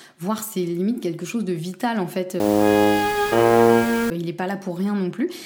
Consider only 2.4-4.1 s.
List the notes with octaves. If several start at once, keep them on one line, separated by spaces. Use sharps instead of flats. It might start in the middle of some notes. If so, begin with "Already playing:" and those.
Already playing: G#2
G#4
A#2 A#3
A#3